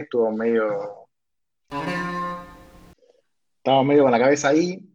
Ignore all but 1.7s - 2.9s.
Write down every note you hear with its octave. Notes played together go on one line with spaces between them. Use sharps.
C#3
D#3
F3